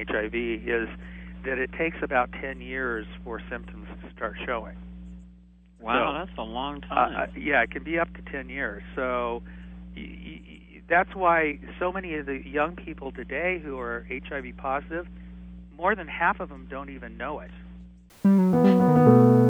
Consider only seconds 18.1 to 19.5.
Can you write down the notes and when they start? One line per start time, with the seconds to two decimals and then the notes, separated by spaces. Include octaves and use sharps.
18.25 G3
18.38 F#3
18.53 E3 B3
18.64 G3
18.71 F#3
18.80 B3
18.88 D#3
18.96 B3
19.06 B2 A3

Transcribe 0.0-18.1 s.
HIV is that it takes about 10 years for symptoms to start showing. Wow, So, that's a long Uh, time. uh, yeah, it can be up to 10 years. So y- y- that's why so many of the young people today who are HIV positive, more than half of them don't even know it